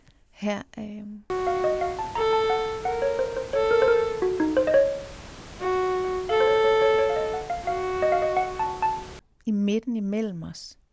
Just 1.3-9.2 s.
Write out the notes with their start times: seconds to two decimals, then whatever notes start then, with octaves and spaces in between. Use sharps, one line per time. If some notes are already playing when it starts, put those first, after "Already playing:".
Already playing: F#4
1.47 F5
1.64 D#5
1.81 F5
1.99 A5
2.15 A4 A#5
2.33 A5
2.50 F#5
2.85 A#4 F#5
3.02 C#5
3.19 C5
3.36 C5
3.53 A4 C#5
3.71 A#4
3.82 C5
3.88 A#4
4.22 F#4
4.40 D#4
4.57 C5
4.67 D#5
4.74 C#5
5.60 F#4
6.29 A4 F5
6.40 C5
6.47 C#5
6.64 C#5
6.82 C#5
6.99 C#5
7.10 F5
7.16 D#5
7.34 F#5
7.50 F5
7.67 F#4 F5
8.02 D#5
8.12 F5
8.22 D#5
8.37 F#5
8.59 A5
8.82 A5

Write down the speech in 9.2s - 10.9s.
i midten imellem os.